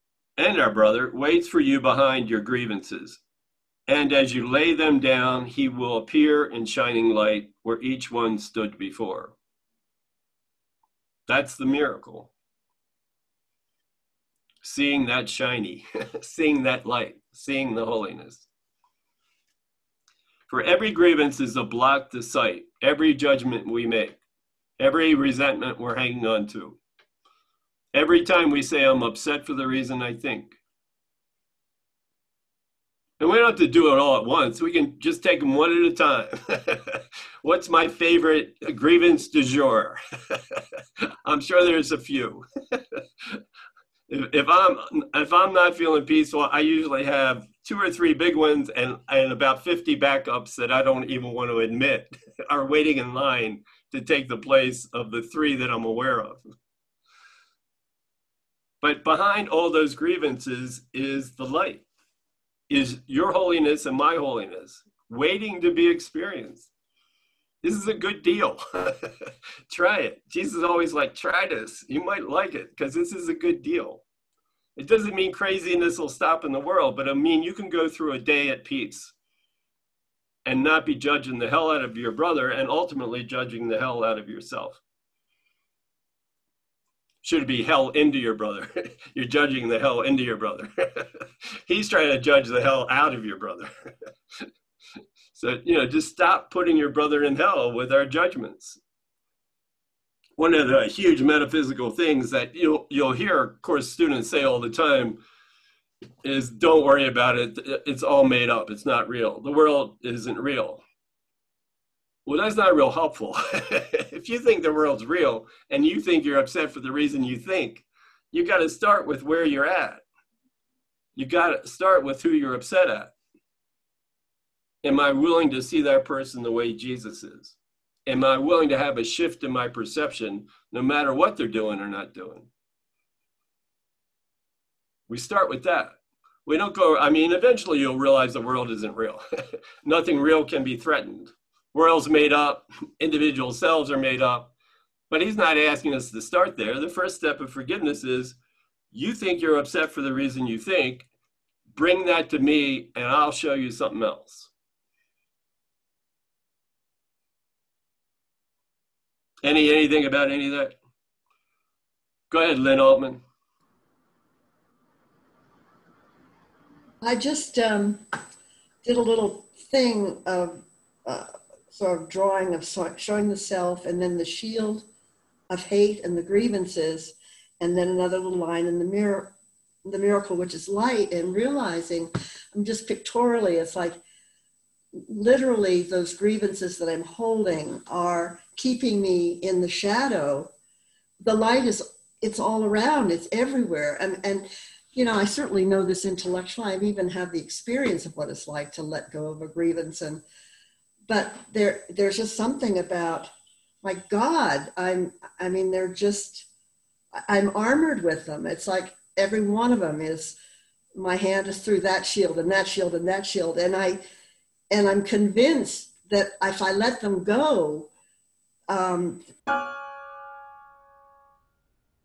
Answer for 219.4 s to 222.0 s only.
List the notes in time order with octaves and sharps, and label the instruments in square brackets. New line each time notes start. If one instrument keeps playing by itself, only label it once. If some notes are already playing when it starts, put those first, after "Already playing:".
[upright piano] C#5 G#5 D6 F6 F#6